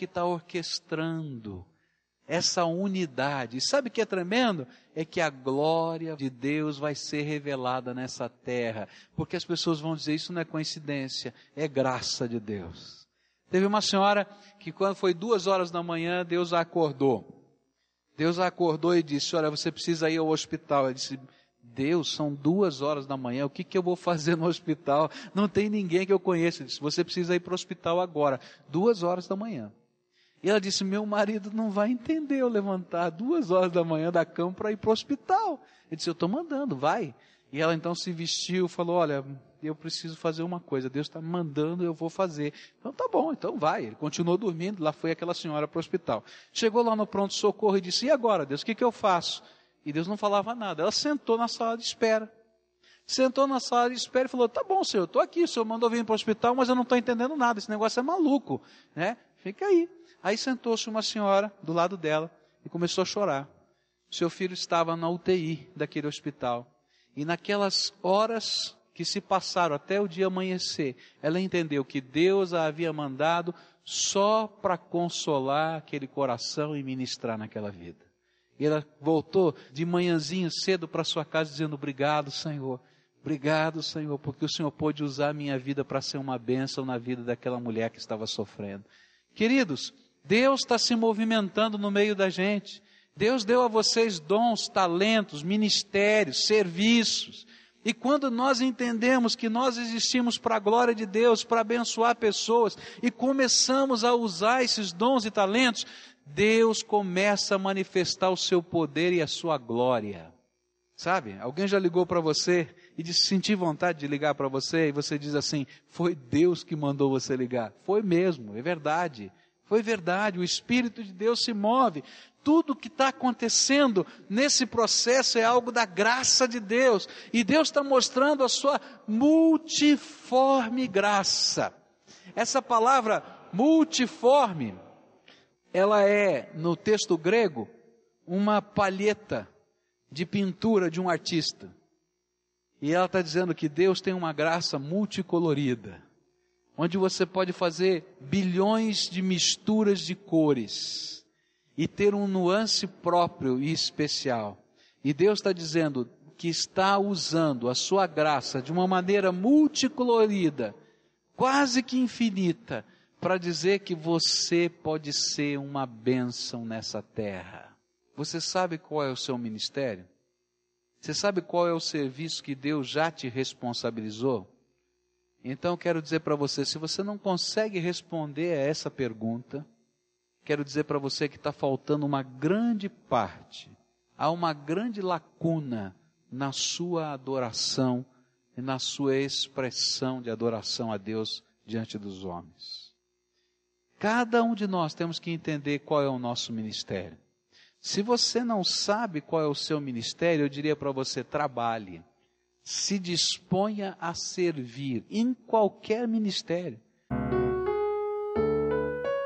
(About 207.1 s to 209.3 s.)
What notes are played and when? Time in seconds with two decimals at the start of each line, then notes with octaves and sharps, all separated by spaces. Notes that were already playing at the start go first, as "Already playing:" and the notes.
Already playing: C#2 B2
207.32 F#4
207.66 G#4
208.36 D2 D3 A4
208.71 B4
209.04 C#5